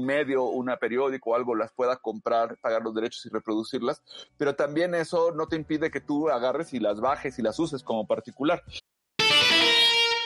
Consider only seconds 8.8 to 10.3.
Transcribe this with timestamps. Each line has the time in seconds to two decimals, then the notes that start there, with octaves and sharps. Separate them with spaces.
9.20 A4
9.31 D4
9.41 B4
9.52 E4
9.62 A#4